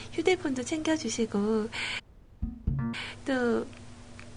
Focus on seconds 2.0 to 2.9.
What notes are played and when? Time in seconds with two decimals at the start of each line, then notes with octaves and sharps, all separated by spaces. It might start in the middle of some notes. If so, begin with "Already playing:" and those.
2.42 B3
2.67 C#3
2.78 A#2